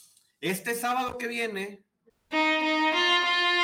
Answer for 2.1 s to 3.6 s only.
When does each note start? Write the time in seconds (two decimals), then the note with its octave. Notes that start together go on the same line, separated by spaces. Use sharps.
2.33 D#4
2.63 D#4
2.94 F4
3.25 F4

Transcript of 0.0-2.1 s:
Este sábado que viene,